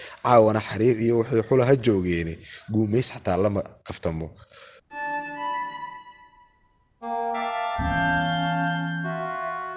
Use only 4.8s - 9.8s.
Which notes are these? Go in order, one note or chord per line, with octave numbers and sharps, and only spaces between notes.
D4 A5
B5
A#3 G5
E5 F5 A5 D6
E3 B3 C#4 F5 A5 G6
F4 F#4 E5